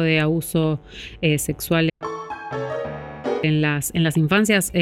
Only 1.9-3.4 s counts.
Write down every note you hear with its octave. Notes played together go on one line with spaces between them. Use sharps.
E3 A4 C#6
G#5 G6
C3 A4 C#5
A#4 C#5 D#5
D2
B3 D4 F#4 G#4 A#4 G5